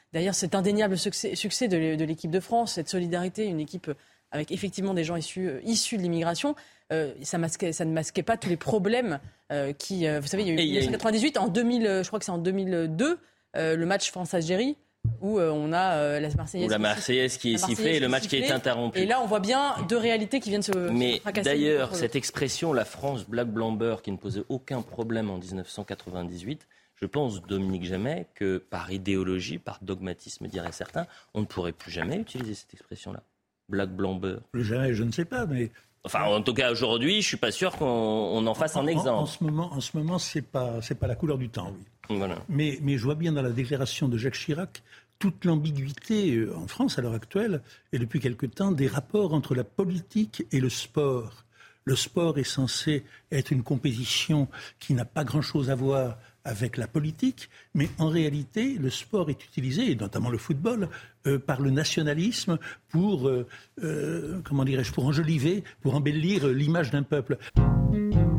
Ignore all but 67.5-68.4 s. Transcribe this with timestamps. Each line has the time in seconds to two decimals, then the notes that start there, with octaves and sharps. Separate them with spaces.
67.56 G#1 A#2 C#3 F3
67.92 G#3
68.12 A1 G#2 D#3 F3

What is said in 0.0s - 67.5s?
derrière cet indéniable succès, succès de l'équipe de France, cette solidarité, une équipe avec effectivement des gens issus, issus de l'immigration, euh, ça, ça, ne masquait pas tous les problèmes euh, qui. Euh, vous savez, il y a eu 1998, en 2000, je crois que c'est en 2002, le match France-Algérie où on a la Marseillaise, la Marseillaise qui est sifflée et le match qui est interrompu. Et là, on voit bien deux réalités qui viennent se. Mais d'ailleurs, cette expression, la France black blamber, qui ne posait aucun problème en 1998, Je pense, Dominique Jamais, que par idéologie, par dogmatisme, diraient certains, on ne pourrait plus jamais utiliser cette expression-là. Black, blanc, beurre. Plus jamais, je ne sais pas, mais Enfin, en tout cas, aujourd'hui, je suis pas sûr qu'on en fasse un exemple. En, ce moment, en ce moment, c'est pas, c'est pas la couleur du temps, oui. Voilà. Mais, mais je vois bien dans la déclaration de Jacques Chirac toute l'ambiguïté euh, en France à l'heure actuelle et depuis quelque temps des rapports entre la politique et le sport. Le sport est censé être une compétition qui n'a pas grand-chose à voir avec la politique, mais en réalité, le sport est utilisé, et notamment le football, euh, par le nationalisme pour, euh, euh, comment dirais-je, pour enjoliver, pour embellir l'image d'un peuple.